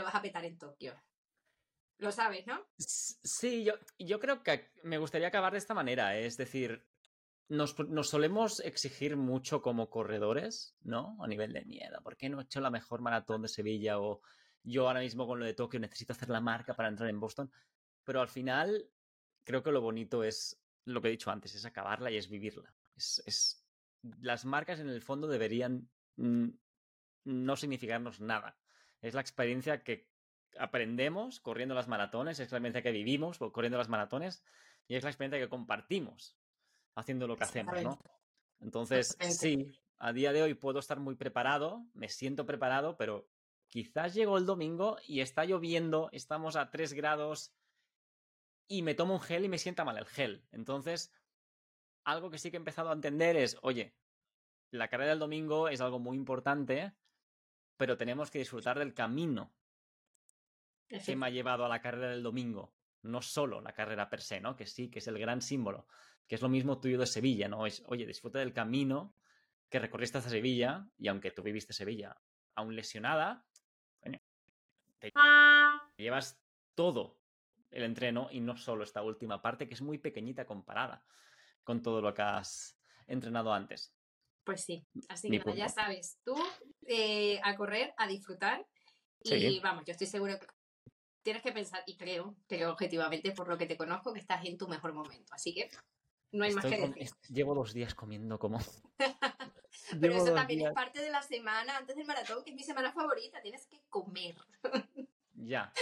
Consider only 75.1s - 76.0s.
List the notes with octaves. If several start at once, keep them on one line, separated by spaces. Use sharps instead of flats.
D4